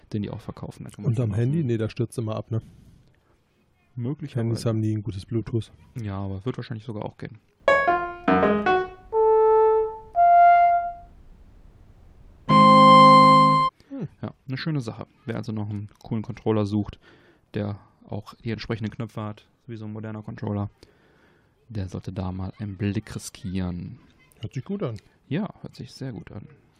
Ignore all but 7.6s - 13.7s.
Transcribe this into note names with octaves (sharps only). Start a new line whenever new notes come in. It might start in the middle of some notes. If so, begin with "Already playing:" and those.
C#5
F4
F#2
G#3
F#4
A4
F5
D#3 G#3 C4 C6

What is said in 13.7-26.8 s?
Hm. Ja, eine schöne Sache. Wer also noch einen coolen Controller sucht, der auch die entsprechenden Knöpfe hat, wie so ein moderner Controller, der sollte da mal einen Blick riskieren. Hört sich gut an. Ja, hört sich sehr gut an.